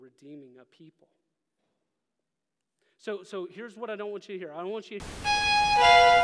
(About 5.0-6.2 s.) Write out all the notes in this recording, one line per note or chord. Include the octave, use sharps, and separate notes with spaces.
G#5
B4 F5